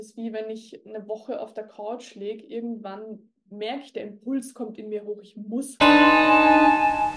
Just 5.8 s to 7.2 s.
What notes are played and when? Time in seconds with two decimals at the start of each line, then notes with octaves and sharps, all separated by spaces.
5.81 D4 D#4 B4 G#5 A5 C6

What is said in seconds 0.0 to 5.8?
ist wie wenn ich eine Woche auf der Couch liege, irgendwann merke ich, der Impuls kommt in mir hoch, ich muss